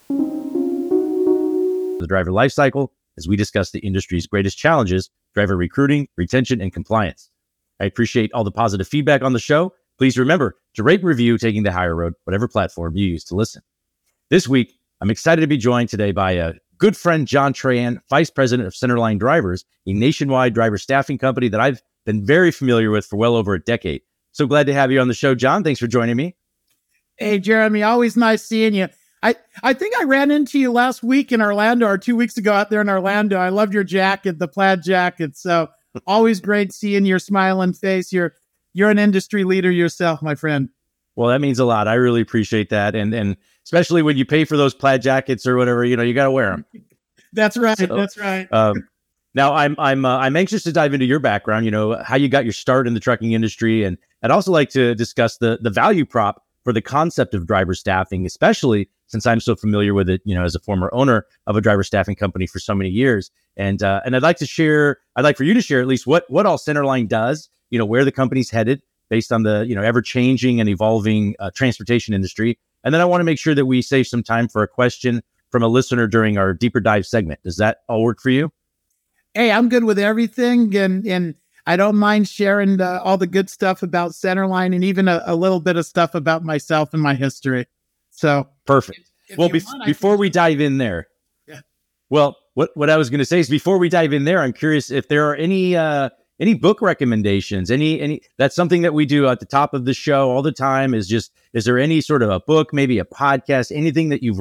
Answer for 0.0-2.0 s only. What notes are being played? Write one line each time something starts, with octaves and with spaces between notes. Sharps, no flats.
C#4
C4 D#4
C#4 F4
D#4 F#4
D#4 F#4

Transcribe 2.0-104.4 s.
the driver lifecycle as we discuss the industry's greatest challenges driver recruiting, retention, and compliance. I appreciate all the positive feedback on the show. Please remember to rate and review Taking the Hire Road, whatever platform you use to listen. This week, I'm excited to be joined today by a good friend, John Trahan, Vice President of Centerline Drivers, a nationwide driver staffing company that I've been very familiar with for well over a decade. So glad to have you on the show, John. Thanks for joining me. Hey, Jeremy, always nice seeing you. I, I think I ran into you last week in Orlando or two weeks ago out there in Orlando. I loved your jacket, the plaid jacket. So always great seeing your smiling face. You're you're an industry leader yourself, my friend. Well, that means a lot. I really appreciate that, and and especially when you pay for those plaid jackets or whatever, you know, you got to wear them. That's right. So, that's right. Um, now, I'm I'm uh, I'm anxious to dive into your background. You know, how you got your start in the trucking industry, and I'd also like to discuss the the value prop for the concept of driver staffing, especially since I'm so familiar with it, you know, as a former owner of a driver staffing company for so many years. And uh, and I'd like to share, I'd like for you to share at least what what all Centerline does, you know, where the company's headed based on the you know ever changing and evolving uh, transportation industry. And then I want to make sure that we save some time for a question from a listener during our deeper dive segment. Does that all work for you? Hey, I'm good with everything, and and I don't mind sharing the, all the good stuff about Centerline and even a, a, little bit of stuff about myself and my history. So perfect. If, if well, be- want, before we dive in there, yeah. Well, what what I was going to say is before we dive in there, I'm curious if there are any uh, any book recommendations. Any any that's something that we do at the top of the show all the time. Is just is there any sort of a book, maybe a podcast, anything that you've